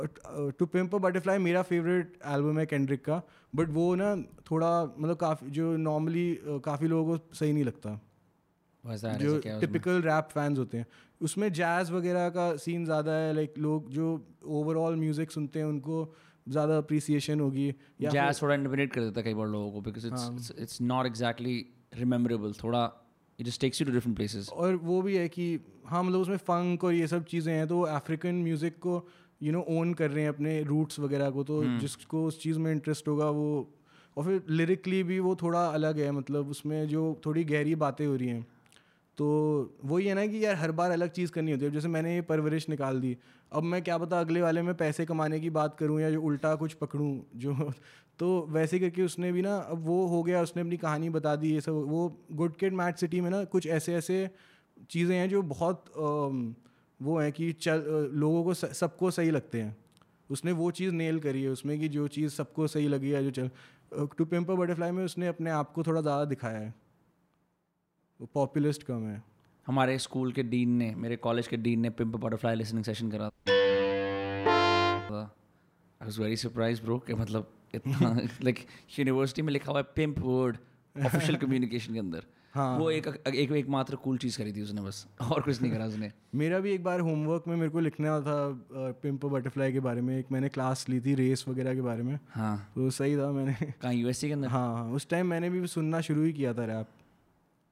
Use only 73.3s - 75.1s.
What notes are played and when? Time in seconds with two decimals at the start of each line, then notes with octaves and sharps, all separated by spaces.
73.47 G2 B4 B5 A6
74.46 F4 A4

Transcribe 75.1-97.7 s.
था। I was very surprise bro कि मतलब इतना लाइक यूनिवर्सिटी में लिखा हुआ है पिम्प वर्ड ऑफिशियल कम्युनिकेशन के अंदर। हाँ। वो एक एक एक मात्र कूल चीज़ करी थी उसने बस और कुछ नहीं करा उसने। मेरा भी एक बार होमवर्क में मेरे को लिखना था पिम्प बटरफ्लाई के बारे में। एक मैंने क्लास ली थी रेस वगैरह के बारे में। हाँ। तो सही था मैंने। कहाँ यूएससी के अंदर? हाँ हाँ उस टाइम मैंने भी सुनना शुरू ही किया था rap